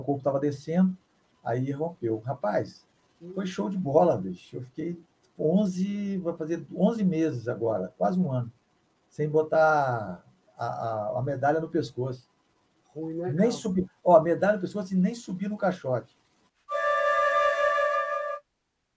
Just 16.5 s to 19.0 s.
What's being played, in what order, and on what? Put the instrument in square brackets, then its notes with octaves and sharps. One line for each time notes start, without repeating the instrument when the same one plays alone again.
[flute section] C#5 D5 E5 D6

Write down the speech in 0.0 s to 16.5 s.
corpo estava descendo, aí rompeu. Rapaz, hum. foi show de bola, bicho. Eu fiquei 11, vai fazer 11 meses agora, quase um ano, sem botar a, a, medalha no pescoço. Ruim, né, nem subir. Ó, a medalha no pescoço e nem subir no caixote.